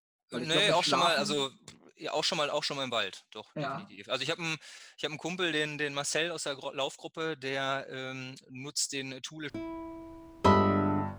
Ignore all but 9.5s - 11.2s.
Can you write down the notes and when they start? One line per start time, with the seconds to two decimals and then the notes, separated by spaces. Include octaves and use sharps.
9.54 E4
10.44 G1 G2 D3 G#3 D4 D#5 E5 B5